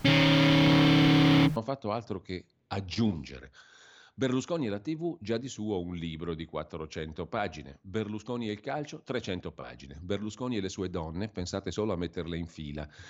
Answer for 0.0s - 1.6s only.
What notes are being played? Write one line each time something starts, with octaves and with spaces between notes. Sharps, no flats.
D#3 C#4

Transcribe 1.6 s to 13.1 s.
ho fatto altro che aggiungere Berlusconi e la TV già di suo un libro di 400 pagine. Berlusconi e il calcio 300 pagine. Berlusconi e le sue donne, pensate solo a metterle in fila.